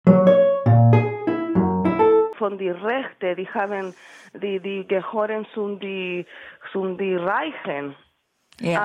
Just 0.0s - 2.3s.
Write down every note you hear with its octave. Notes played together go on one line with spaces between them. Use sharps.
F#3
C#5
A#2
G#4
E4
F#2
E4
A4